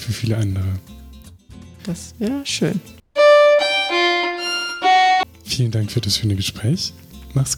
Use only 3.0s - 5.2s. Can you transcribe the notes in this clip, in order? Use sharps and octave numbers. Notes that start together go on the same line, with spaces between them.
D5
G5
F4
F6
F#4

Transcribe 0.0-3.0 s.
für viele andere. Das wäre schön.